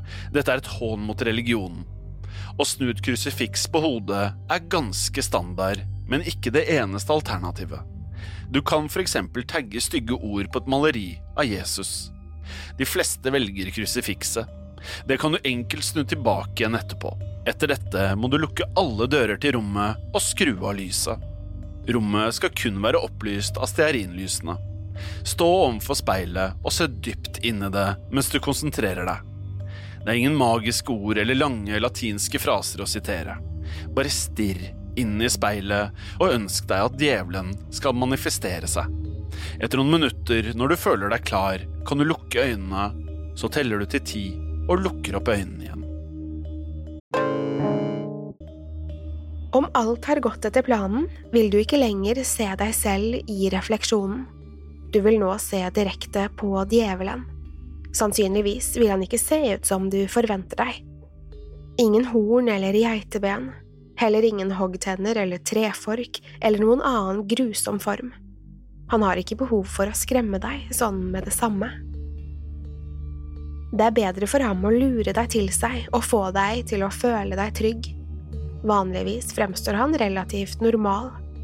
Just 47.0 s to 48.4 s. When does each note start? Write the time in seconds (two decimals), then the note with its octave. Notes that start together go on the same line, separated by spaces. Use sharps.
47.14 A2 C#3 G3 C5
47.60 D3 G#3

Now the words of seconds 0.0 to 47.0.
Dette er et hån mot religionen. Å snu et krusifiks på hodet er ganske standard, men ikke det eneste alternativet. Du kan f.eks. tagge stygge ord på et maleri av Jesus. De fleste velger krusifikset. Det kan du enkelt snu tilbake igjen etterpå. Etter dette må du lukke alle dører til rommet og skru av lyset. Rommet skal kun være opplyst av stearinlysene. Stå overfor speilet og se dypt inn i det mens du konsentrerer deg. Det er ingen magiske ord eller lange latinske fraser å sitere. Bare stirr inn i speilet og ønsk deg at djevelen skal manifestere seg. Etter noen minutter, når du føler deg klar, kan du lukke øynene, så teller du til ti og lukker opp øynene igjen.